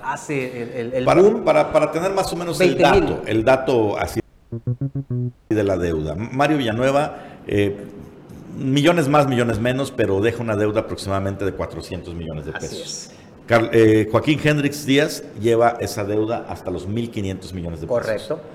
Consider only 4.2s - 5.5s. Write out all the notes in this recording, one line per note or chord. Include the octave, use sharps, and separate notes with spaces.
A#2
B2
C#3
C#3
B2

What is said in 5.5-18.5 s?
de la deuda. Mario Villanueva, eh, millones más, millones menos, pero deja una deuda aproximadamente de 400 millones de pesos. Eh, Joaquín Hendrix Díaz lleva esa deuda hasta los 1.500 millones de pesos. Correcto.